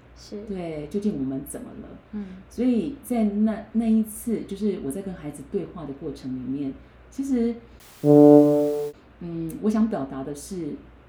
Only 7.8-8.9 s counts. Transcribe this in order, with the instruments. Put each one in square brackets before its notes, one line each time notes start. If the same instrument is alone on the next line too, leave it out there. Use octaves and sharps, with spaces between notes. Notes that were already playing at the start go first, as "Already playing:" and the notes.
[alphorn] D3